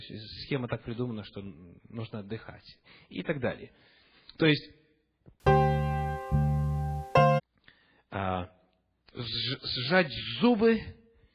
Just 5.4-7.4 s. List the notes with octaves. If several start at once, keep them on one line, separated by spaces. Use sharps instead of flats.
D2 D3 A3 G4 C5
D2 D3 A3
D3 A3 C5 F5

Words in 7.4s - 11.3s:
а, сжать зубы,